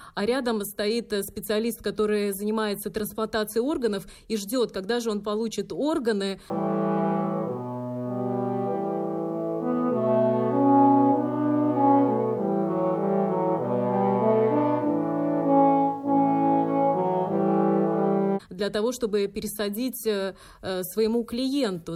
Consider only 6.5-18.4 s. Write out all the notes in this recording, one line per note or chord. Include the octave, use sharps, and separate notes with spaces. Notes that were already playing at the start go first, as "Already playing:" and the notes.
Already playing: A2 E3 G3
B2
G3
A2 E3
A3
B3
B2 A3
C#4
B2 D4
C#4
A3
A2 E3 G3
F#3
G3
F#3
B2 G3
G3
A3
D4
A2 E3 D4
C#4
A2 E3 C#4
C#4
F#3
A2 E3 G3
G3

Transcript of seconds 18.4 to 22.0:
для того, чтобы пересадить э, э своему клиенту.